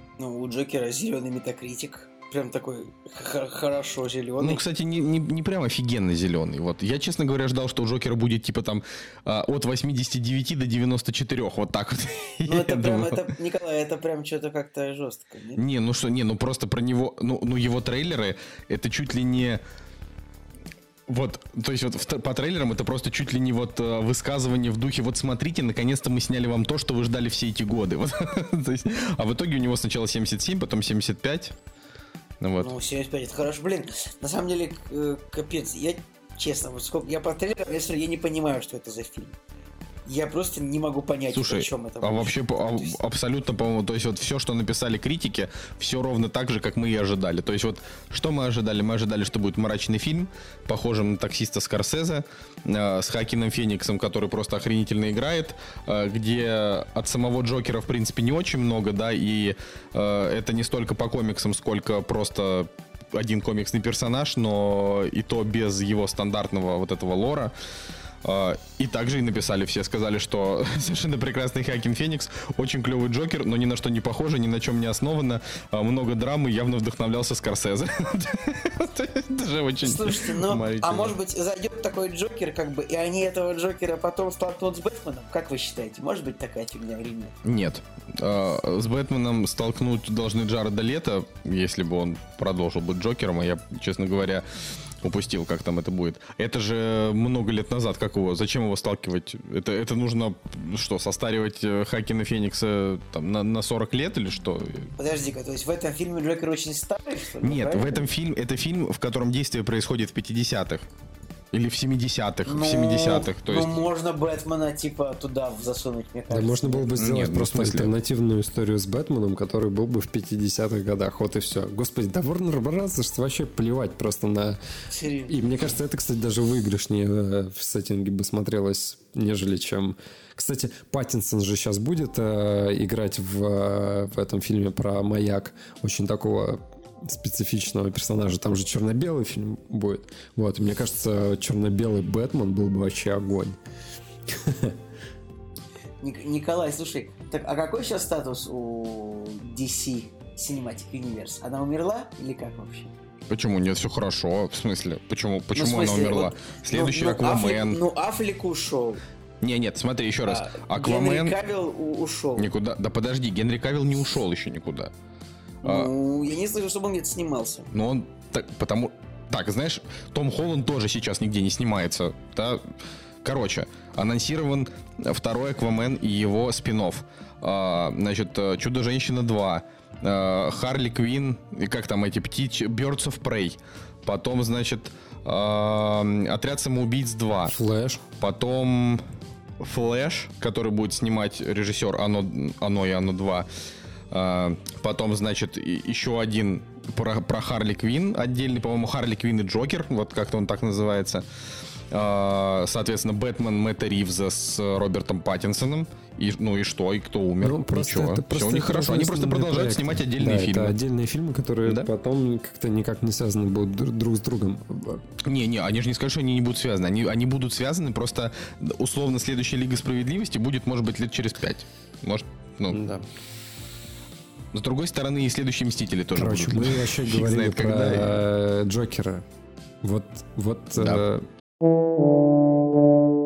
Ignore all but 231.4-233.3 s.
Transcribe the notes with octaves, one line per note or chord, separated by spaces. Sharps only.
E3
D3
D3